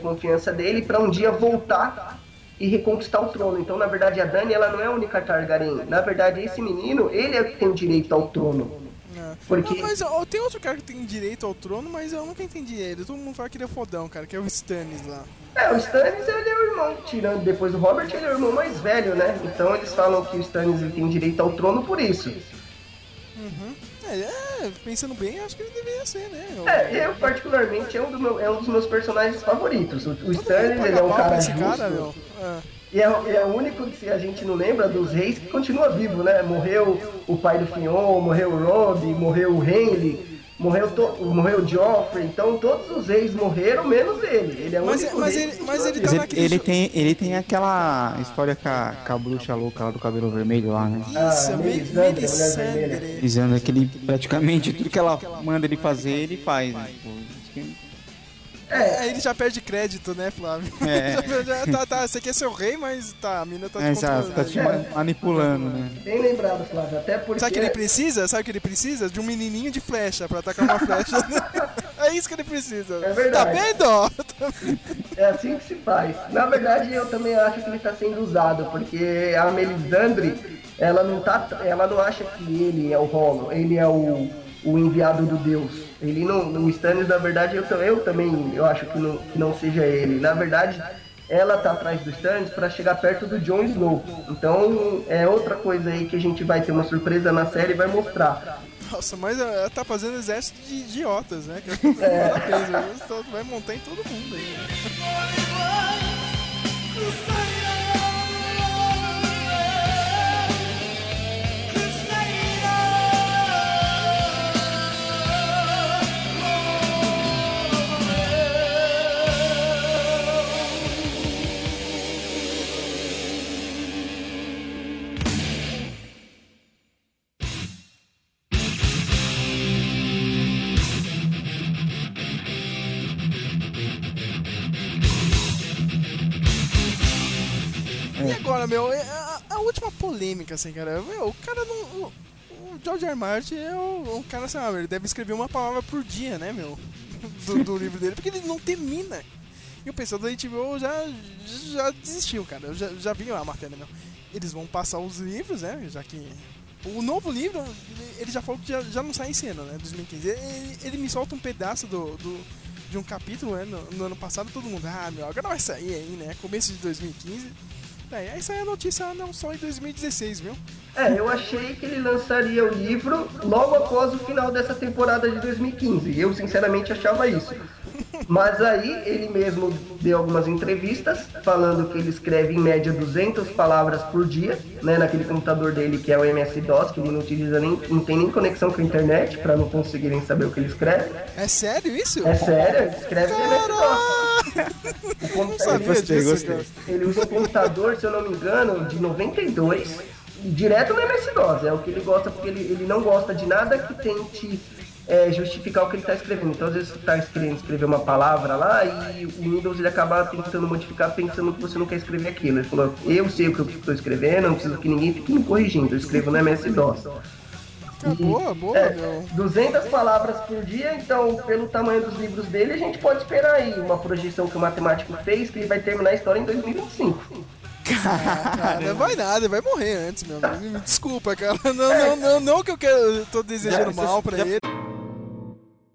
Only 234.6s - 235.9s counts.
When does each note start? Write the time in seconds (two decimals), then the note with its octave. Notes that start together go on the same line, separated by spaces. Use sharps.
234.63 B1 A2 D#4 A4 C5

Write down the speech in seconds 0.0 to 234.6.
confiança dele, para um dia voltar e reconquistar o trono. Então, na verdade, a Dani ela não é a única Targaryen. Na verdade, esse menino, ele é que tem direito ao trono. Porque Não, mas ó, tem outro cara que tem direito ao trono, mas eu nunca entendi ele. Todo mundo fala que ele é fodão, cara, que é o Stannis lá. É, o Stannis ele é o irmão, tirando depois do Robert, ele é o irmão mais velho, né? Então eles falam que o Stannis ele tem direito ao trono por isso. Uhum. É, é, pensando bem, acho que ele deveria ser, né? Eu- É, eu particularmente é um, do meu- é um dos meus personagens favoritos. O, o Stannis paga ele é um cara justo. cara. É. E é, o- é o único que a gente não lembra dos reis que continua vivo, né? Morreu o pai do Fion, morreu o Robb, morreu o Henry, morreu, to, morreu o Joffrey. Então todos os reis morreram, menos ele. Ele é o Mas- único mas rei ele- que mas ele tá Mas ele, tem, ele tem aquela história com a, com a bruxa louca lá do cabelo vermelho lá, né? Isso, Ah, Me- Melisandre, Melisandre. Que ele praticamente tudo que ela manda ele fazer, ele faz. Né? Tipo, É, Aí ele já perde crédito, né, Flávio? É. Já- já- tá, tá, você quer ser o rei, mas tá, a mina tá te É, exato, tá te ma- manipulando, né? bem lembrado, Flávio. Até porque. Sabe o que ele precisa? Sabe o que ele precisa? De um menininho de flecha pra atacar uma flecha. é isso que ele precisa. É verdade. Tá vendo? É assim que se faz. Na verdade, eu também acho que ele está sendo usado, porque a Melisandre, ela não tá, ela não acha que ele é o Rolo, ele é o, o enviado do Deus. Ele não, o Stannis, na verdade, eu, eu também, eu acho que não, que não seja ele. Na verdade, ela tá atrás do Stannis para chegar perto do Jon Snow. Então, é outra coisa aí que a gente vai ter uma surpresa na série e vai mostrar. Nossa, mas ela tá fazendo exército de idiotas, né? Que é. Né? Só vai montar em todo mundo aí. Agora, meu, é a, a última polêmica, assim, cara. Meu, o cara não. O, o George R. Martin é um, um cara, assim, ah, ele deve escrever uma palavra por dia, né, meu? Do, do livro dele, porque ele não termina. E o pessoal da HBO já, já desistiu, cara. Eu já, já vi a matéria, meu. Eles vão passar os livros, né? Já que. O novo livro, ele, já falou que já, já não sai esse ano, né? 2015. Ele, ele me solta um pedaço do, do- de um capítulo, né? No, no ano passado, todo mundo, ah, meu, agora vai sair aí, né? Começo de 2015. Daí, aí saiu a notícia, não, só em 2016, viu? É, eu achei que ele lançaria o livro logo após o final dessa temporada de 2015. Eu sinceramente achava isso. Mas aí ele mesmo deu algumas entrevistas falando que ele escreve em média 200 palavras por dia, né, naquele computador dele que é o MS-DOS, que ele não utiliza nem, não tem nem conexão com a internet para não conseguirem saber o que ele escreve. É sério isso? É sério, ele escreve em MS-DOS. Cara. Ele usa um computador, se eu não me engano, de 92, direto no MS-DOS. É o que ele gosta, porque ele, ele não gosta de nada que tente é, justificar o que ele está escrevendo. Então, às vezes, você está querendo escrever uma palavra lá e o Windows ele acaba tentando modificar pensando que você não quer escrever aquilo. Ele falou: Eu sei o que eu estou escrevendo, não preciso que ninguém fique me corrigindo. Eu escrevo no MS-DOS. Cara, boa, boa, É, meu. 200 palavras por dia, então, pelo tamanho dos livros dele, a gente pode esperar aí uma projeção que o matemático fez, que ele vai terminar a história em 2025. Cara, não vai nada, vai morrer antes, meu amigo. Me desculpa, cara. Não, não, não, não que eu quero, eu tô desejando mal pra já ele.